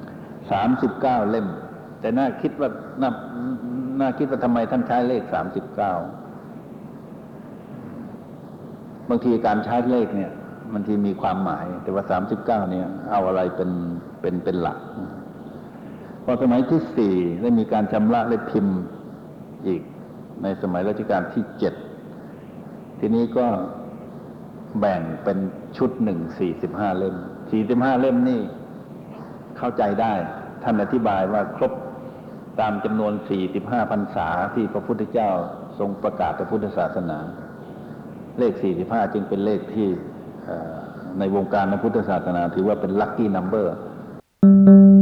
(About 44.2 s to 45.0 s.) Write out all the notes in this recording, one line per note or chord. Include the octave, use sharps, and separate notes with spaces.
G3
G3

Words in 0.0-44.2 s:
สามสิบเก้าเล่มแต่น่าคิดว่าน่าน่าคิดว่าทำไมท่านใช้เลขสามสิบเก้าบางทีการใช้เลขเนี่ยบางทีมีความหมาย แต่ว่าสามสิบเก้าเนี่ย เอาอะไรเป็นเป็นเป็นหลักพอสมัยที่สี่ได้มีการชำระเลขพิมพ์อีกในสมัยรัชกาลที่เจ็ดทีนี้ก็แบ่งเป็นชุดหนึ่งสี่สิบห้าเล่มสี่สิบห้าเล่มนี่เข้าใจได้ท่านอธิบายว่าครบตามจำนวนสี่สิบห้าพรรษาที่พระพุทธเจ้าทรงประกาศพระพุทธศาสนาเลขสี่สิบห้าจึงเป็นเลขที่ ในวงการพระพุทธศาสนา ถือว่าเป็น lucky number